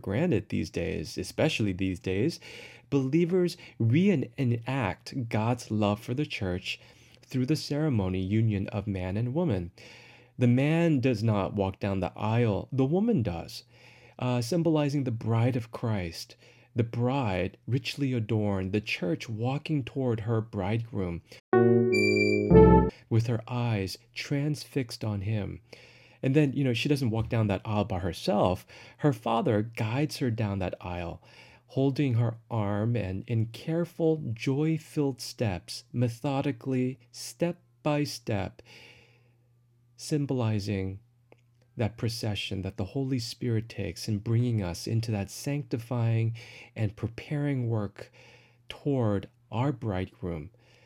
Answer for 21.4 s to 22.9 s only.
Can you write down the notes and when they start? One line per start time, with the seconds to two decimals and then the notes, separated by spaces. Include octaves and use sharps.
21.53 A#2 F#4
21.92 G#2 D7
22.50 C2 A2 F3 A4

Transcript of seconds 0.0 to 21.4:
granted these days, especially these days, believers reenact God's love for the church through the ceremony union of man and woman. The man does not walk down the aisle; the woman does, uh, symbolizing the bride of Christ the bride richly adorned, the church walking toward her bridegroom